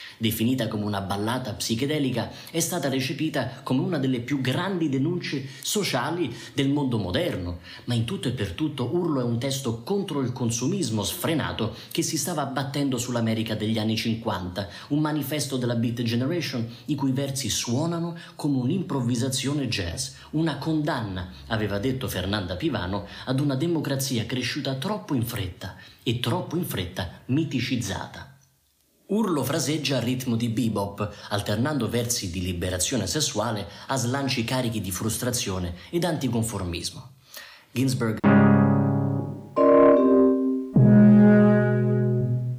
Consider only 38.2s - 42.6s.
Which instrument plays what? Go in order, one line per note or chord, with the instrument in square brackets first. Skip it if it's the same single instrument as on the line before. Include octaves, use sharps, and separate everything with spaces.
[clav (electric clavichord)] G#2 C#3 G3 G#3
[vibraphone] C#4 F4 A#4 D5 D#5 C6
C4 G4
[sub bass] B2 [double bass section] G#3